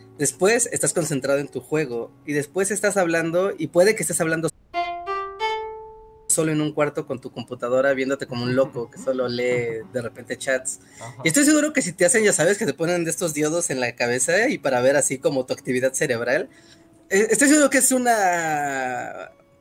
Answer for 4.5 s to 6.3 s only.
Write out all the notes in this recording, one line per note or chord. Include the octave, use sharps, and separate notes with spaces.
F4
G4
A4